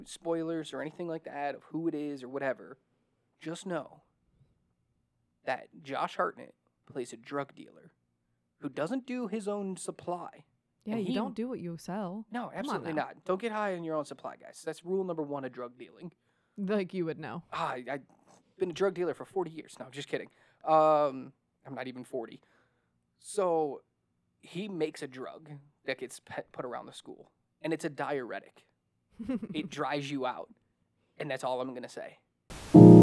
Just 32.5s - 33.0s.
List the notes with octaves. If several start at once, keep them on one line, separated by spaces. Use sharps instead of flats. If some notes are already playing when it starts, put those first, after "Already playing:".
A#2 F3 G#3 D#4